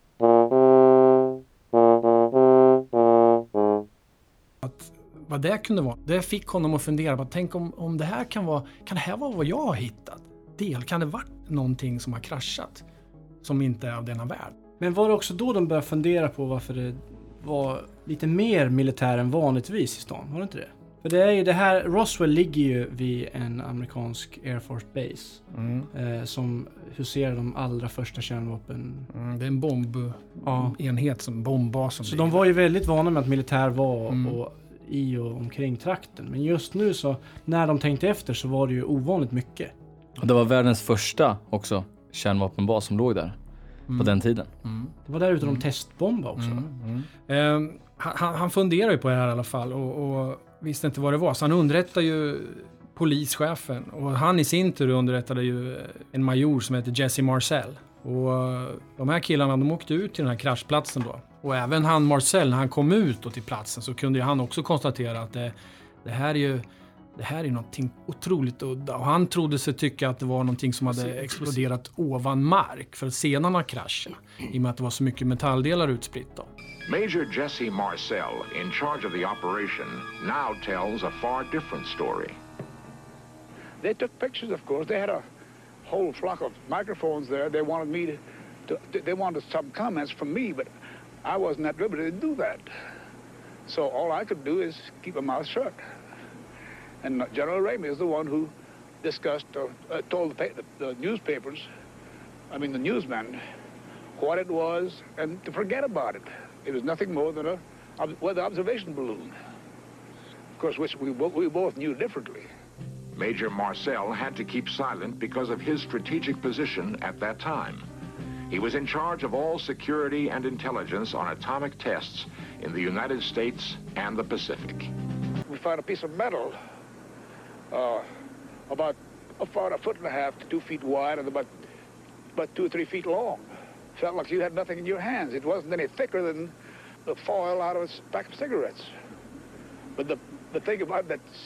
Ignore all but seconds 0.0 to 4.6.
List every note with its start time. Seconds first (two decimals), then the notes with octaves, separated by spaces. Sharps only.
0.22 A#2
0.52 C3
1.74 A#2
2.04 A#2
2.34 C3
2.94 A#2
3.55 G#2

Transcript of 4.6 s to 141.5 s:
att vad det kunde vara. Det fick honom att fundera på, tänk om, om det här kan vara, kan det här vara vad jag har hittat? Del, kan det varit någonting som har kraschat? Som inte är av denna värld? Men var det också då de började fundera på varför det var lite mer militär än vanligtvis i stan? Var det inte det? För det är ju det här, Roswell ligger ju vid en amerikansk Air Force Base. Eh, som huserar de allra första kärnvapen... Mm, det är en bombenhet, Ja. som Så de var ju väldigt vana med att militär var Mm. och, i och omkring trakten. Men just nu så, när de tänkte efter så var det ju ovanligt mycket. Och det var världens första också kärnvapenbas som låg där. På den tiden. Det var där ute de testbombade också. Ehm, han, han funderar ju på det här i alla fall och, och visste inte vad det var. Så han underrättar ju polischefen och han i sin tur underrättade ju en major som heter Jesse Marcel. Och eh, de här killarna de åkte ut till den här kraschplatsen då. Och även han Marcel, när han kom ut då till platsen så kunde ju han också konstatera att det, det här är ju det här är någonting otroligt udda. Och han trodde sig tycka att det var någonting som hade exploderat ovan mark för ha kraschat. I och med att det var så mycket metalldelar utspritt då. Major Jesse Marcel, in charge of the operation, now tells a far different story. They took pictures, of course. They had a whole flock of microphones there. They wanted me to, to they wanted some comments from me, but I wasn't at liberty to do that. So all I could do is keep my mouth shut. And General Ramey is the one who discussed, or uh, told the, the, the newspapers, I mean the newsmen, what it was and to forget about it. It was nothing more than a weather observation balloon. Of course, which we, we both knew differently. Major Marcel had to keep silent because of his strategic position at that time. He was in charge of all security and intelligence on atomic tests in the United States and the Pacific. we found a piece of metal uh, about about a foot and a half to two feet wide and about about two or three feet long. Felt like you had nothing in your hands. It wasn't any thicker than the foil out of a pack of cigarettes. But the the thing about that